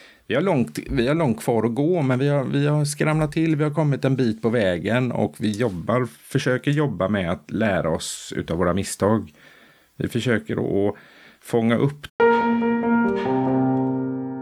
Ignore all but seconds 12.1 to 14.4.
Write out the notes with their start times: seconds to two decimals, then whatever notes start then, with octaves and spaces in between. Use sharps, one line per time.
12.20 A#3 A#4
12.41 A#3
12.62 A#3
12.83 A#3
13.04 G3
13.25 C3
13.46 C3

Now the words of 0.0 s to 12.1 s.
vi, har långt, vi har långt kvar att gå men vi har, vi har skramlat till, vi har kommit en bit på vägen och vi jobbar, försöker jobba med att lära oss utav våra misstag. Vi försöker att fånga upp.